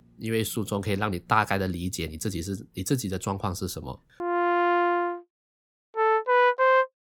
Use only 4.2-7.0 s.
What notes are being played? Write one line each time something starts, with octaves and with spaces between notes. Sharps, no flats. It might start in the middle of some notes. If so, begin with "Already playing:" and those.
Already playing: F4
A4
B4
C5